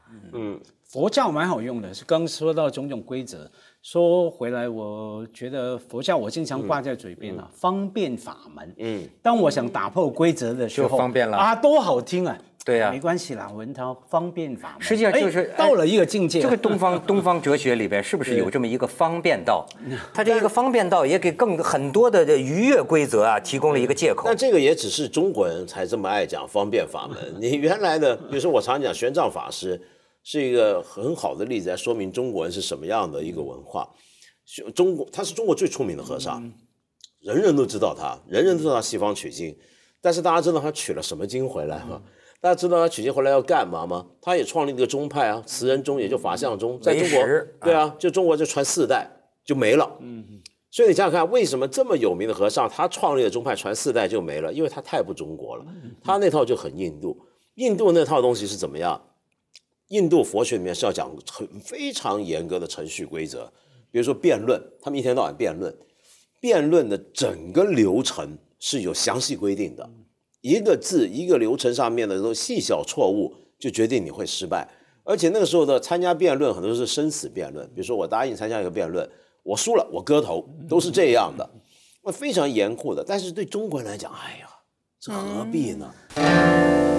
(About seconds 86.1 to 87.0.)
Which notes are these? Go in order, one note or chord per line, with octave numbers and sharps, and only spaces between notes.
E2 D3 E3 F3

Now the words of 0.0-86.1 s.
嗯佛教蛮好用的，是刚说到种种规则。说回来，我觉得佛教我经常挂在嘴边啊，方便法门。嗯，当我想打破规则的时候，就方便了啊，多好听啊！对呀没关系啦，文韬方便法门，实际上就是哎到了一个境界。这个东方 东方哲学里边是不是有这么一个方便道？它这一个方便道也给更很多的这逾越规则啊提供了一个借口但。这个也只是中国人才这么爱讲方便法门。你原来的，比如说我常讲玄奘法师是一个很好的例子，来说明中国人是什么样的一个文化。中国他是中国最出名的和尚，人人都知道他，人人都知道他西方取经，但是大家知道他取了什么经回来吗？大家知道他取经回来要干嘛吗？他也创立了一个宗派啊，慈人宗，也就法相宗，在中国，对啊，就中国就传四代就没了。嗯所以你想想看，为什么这么有名的和尚，他创立的宗派传四代就没了？因为他太不中国了，他那套就很印度。印度那套东西是怎么样？印度佛学里面是要讲很非常严格的程序规则，比如说辩论，他们一天到晚辩论，辩论的整个流程是有详细规定的，一个字一个流程上面的这种细小错误就决定你会失败。而且那个时候的参加辩论很多是生死辩论，比如说我答应参加一个辩论，我输了我割头，都是这样的，那非常严酷的。但是对中国人来讲，哎呀，这何必呢？